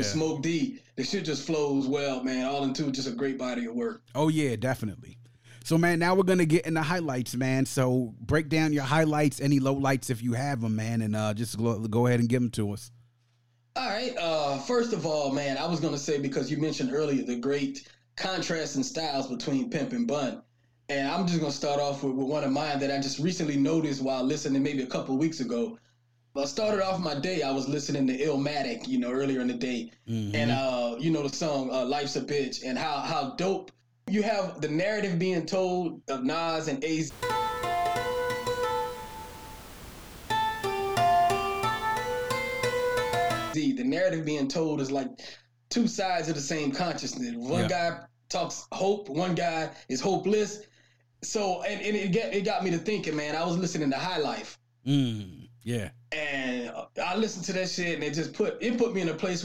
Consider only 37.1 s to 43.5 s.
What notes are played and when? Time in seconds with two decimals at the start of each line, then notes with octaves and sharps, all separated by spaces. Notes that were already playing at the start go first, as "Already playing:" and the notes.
37.23 B4
37.30 A4
37.63 F4
37.85 A4
37.96 B4
38.30 B4
38.47 B4
38.63 A4
40.30 A4
40.64 G4
40.97 F4
41.30 G4
41.63 A4
41.97 B4
42.30 C5
42.63 B4
42.97 A4
43.13 F4
43.30 E4